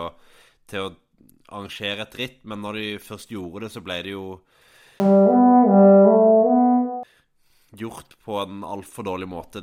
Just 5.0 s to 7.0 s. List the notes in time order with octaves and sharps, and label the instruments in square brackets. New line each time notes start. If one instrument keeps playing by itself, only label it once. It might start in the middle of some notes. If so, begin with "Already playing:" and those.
Already playing: [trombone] G3
B3
G3
A3
B3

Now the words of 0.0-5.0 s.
å, til å arrangere et ritt, men når de først gjorde det, så ble det jo